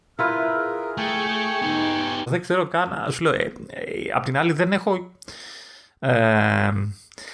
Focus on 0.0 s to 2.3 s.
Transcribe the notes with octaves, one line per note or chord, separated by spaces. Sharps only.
E4 F4 A#4 B4 F6
G#4
A3 G5 G#5 C#6
B3 D#4 G4